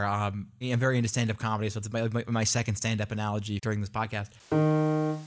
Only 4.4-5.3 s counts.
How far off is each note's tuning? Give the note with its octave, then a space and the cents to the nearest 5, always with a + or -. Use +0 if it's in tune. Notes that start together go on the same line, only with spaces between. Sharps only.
D#3 -15